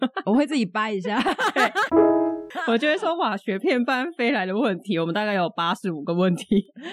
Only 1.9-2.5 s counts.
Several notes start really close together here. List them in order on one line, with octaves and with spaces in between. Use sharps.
E4 G#4 D#4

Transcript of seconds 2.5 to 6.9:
我就会说哇，雪片般飞来的问题，我们大概有八十五个问题。